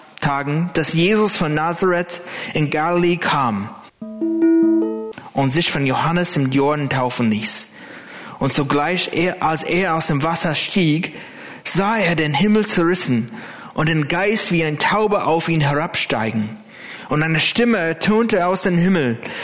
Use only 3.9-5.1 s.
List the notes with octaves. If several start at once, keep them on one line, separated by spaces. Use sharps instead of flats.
A3
E4
E4
A3
A4